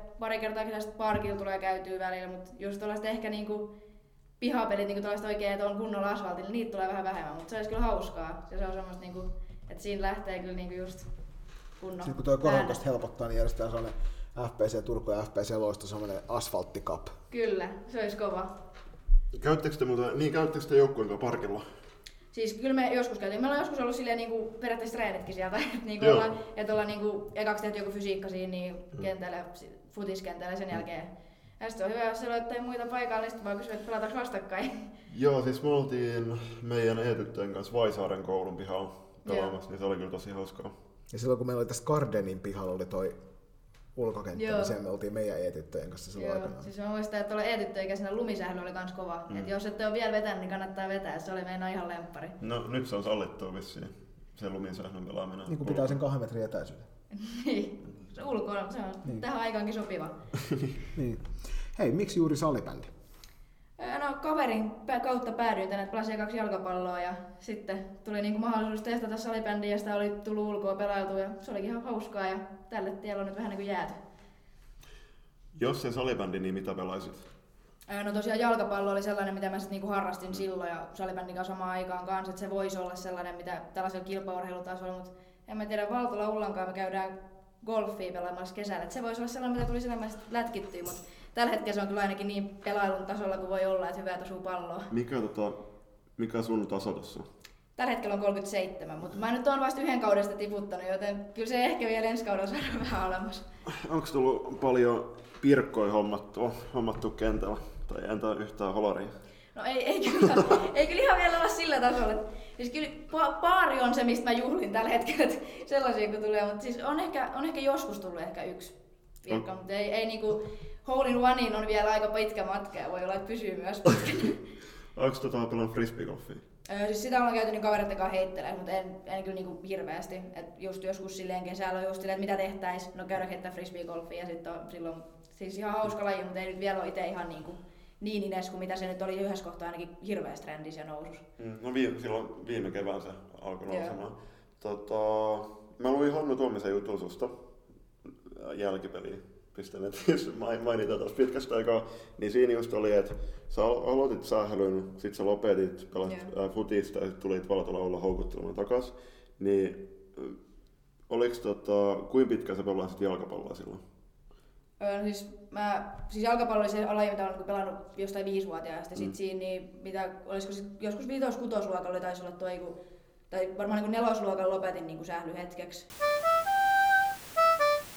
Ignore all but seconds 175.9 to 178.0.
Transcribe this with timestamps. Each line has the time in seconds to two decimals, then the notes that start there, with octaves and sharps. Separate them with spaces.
176.01 D5
176.24 E5
176.46 G5
177.37 E5
177.59 D5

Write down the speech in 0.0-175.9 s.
pari kertaa kesästä parkilla tulee käytyä välillä, mutta jos tällaista ehkä niinku pihapelit, niinku tällaista oikein, että on kunnolla asfaltilla, niin niitä tulee vähän vähemmän, mutta se olisi kyllä hauskaa. Ja se on semmoista, niinku, että siinä lähtee kyllä niinku just kunnon Sitten kun tuo koronasta helpottaa, niin järjestetään sellainen FPC Turku ja FPC Loisto semmoinen asfalttikap. Kyllä, se olisi kova. Käyttekö te muuten, niin käyttekö te joukkueen parkilla? Siis kyllä me joskus käytiin. Meillä on joskus ollut silleen niinku, periaatteessa treenitkin sieltä, että niinku ollaan, että ollaan niinku, ekaksi tehty joku fysiikka siinä niin mm. kentällä, futiskentällä sen jälkeen. Ja sitten on hyvä, jos siellä on muita paikalla, niin sitten vaan kysyä, että pelataanko vastakkain. Joo, siis me oltiin meidän e kanssa Vaisaaren koulun pihalla pelaamassa, niin se oli kyllä tosi hauskaa. Ja silloin kun meillä oli tässä Gardenin pihalla oli toi ulkokenttä, niin siellä me oltiin meidän eetyttöjen kanssa silloin Joo. aikana. Siis mä muistan, että tuolla eetyttöikäisenä lumisähly oli kans kova. Mm. Et jos ette ole vielä vetänyt, niin kannattaa vetää, se oli meidän ihan lemppari. No nyt se on sallittua vissiin. se lumisäännön pelaaminen. Niin kuin pitää sen kahden metrin etäisyyden. niin, se ulkona, se on niin. tähän aikaankin sopiva. niin. Hei, miksi juuri salibändi? No kaverin kautta päädyin tänne, että pelasin kaksi jalkapalloa ja sitten tuli niinku mahdollisuus testata salibändiä ja sitä oli tullut ulkoa pelailtua ja se olikin ihan hauskaa ja tälle tielle on nyt vähän niin kuin jääty. Jos se salibändi, niin mitä pelaisit? No tosiaan jalkapallo oli sellainen, mitä mä sitten niinku harrastin silloin ja salibändin kanssa samaan aikaan kanssa, että se voisi olla sellainen, mitä tällaisella kilpaurheilutasolla, mutta en mä tiedä, Valtola Ullankaan me käydään golfia pelaamassa kesällä. Et se voisi olla sellainen, mitä tuli sinä lätkittyä, mutta tällä hetkellä se on kyllä ainakin niin pelailun tasolla kuin voi olla, että hyvää osuu palloa. Mikä, tota, mikä sun taso tässä Tällä hetkellä on 37, mutta mä nyt oon vasta yhden kauden sitä tiputtanut, joten kyllä se ehkä vielä ensi kaudella saadaan vähän alemmas. Onko tullut paljon pirkkoja hommattu, hommattu kentällä? Tai entä yhtään holaria? No ei, ei, kyllä, ei kyllä ihan vielä olla sillä tasolla. Siis kyllä pa- paari on se, mistä mä juhlin tällä hetkellä, että sellaisia kun tulee, mutta siis on ehkä, on ehkä joskus tullut ehkä yksi virkka, mutta ei, ei niinku, hole in onein on vielä aika pitkä matka ja voi olla, että pysyy myös pitkänä. Onko tota pelannut frisbeegolfia? Öö, siis sitä ollaan käyty niin kavereiden kanssa heittelemään, mutta en, en kyllä niinku hirveästi. Et just joskus silleen kesällä on just silleen, että mitä tehtäis, no käydä heittää frisbeegolfia ja sitten on silloin siis ihan hauska laji, mutta ei nyt vielä ole itse ihan niinku niin ines kuin mitä se nyt oli yhdessä kohtaa ainakin hirveässä trendissä ja nousussa. Mm, no viime, silloin viime kevään se alkoi nousemaan. Tota, mä luin Hannu Tuomisen jutun susta jälkipeliin jos mainita tuossa pitkästä aikaa, niin siinä just oli, että sä aloitit sähälyn, sit sä lopetit, pelasit yeah. futista ja tulit valtolla olla houkuttelemaan takas. Niin oliko tota, kuinka pitkä sä pelasit jalkapalloa silloin? Öö, siis, mä, siis jalkapallo oli se alaji, mitä olen pelannut jostain viisivuotiaasta. Mm. Sitten siinä, niin, mitä, olisiko sit, joskus viitos kutosluokalla taisi olla toi, kun, tai varmaan niin nelosluokalla lopetin niin sähly hetkeksi.